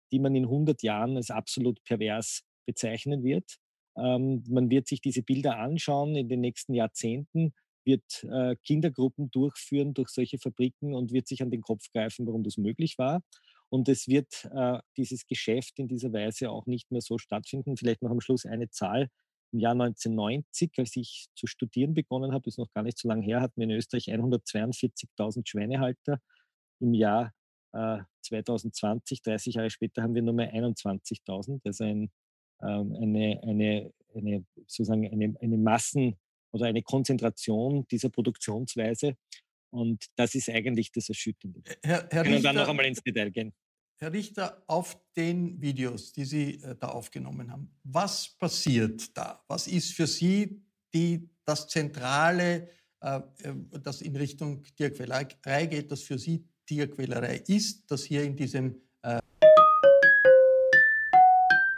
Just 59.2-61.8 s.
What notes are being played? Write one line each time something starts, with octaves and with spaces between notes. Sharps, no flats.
D#5
D#6
C#5
G#6
C5
A6
F#5
G6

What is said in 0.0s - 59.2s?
die man in 100 Jahren als absolut pervers bezeichnen wird. Ähm, man wird sich diese Bilder anschauen in den nächsten Jahrzehnten, wird äh, Kindergruppen durchführen durch solche Fabriken und wird sich an den Kopf greifen, warum das möglich war. Und es wird äh, dieses Geschäft in dieser Weise auch nicht mehr so stattfinden. Vielleicht noch am Schluss eine Zahl. Im Jahr 1990, als ich zu studieren begonnen habe, ist noch gar nicht so lange her, hatten wir in Österreich 142.000 Schweinehalter. Im Jahr äh, 2020, 30 Jahre später, haben wir nur mehr 21.000. Also ein, ähm, eine, eine, eine, sozusagen eine, eine Massen- oder eine Konzentration dieser Produktionsweise. Und das ist eigentlich das Erschütternde. Herr, Herr Richter, dann noch einmal ins Detail gehen. Herr Richter, auf den Videos, die Sie äh, da aufgenommen haben, was passiert da? Was ist für Sie die, das Zentrale, äh, äh, das in Richtung Tierquälerei geht, das für Sie Tierquälerei ist, das hier in diesem